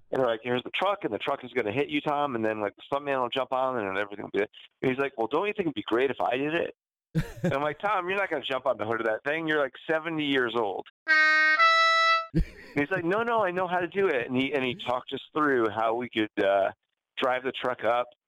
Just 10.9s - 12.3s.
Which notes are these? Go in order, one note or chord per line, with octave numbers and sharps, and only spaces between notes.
D#4
E5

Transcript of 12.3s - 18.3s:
And he's like, no, no, I know how to do it. And he and he talked us through how we could uh, drive the truck up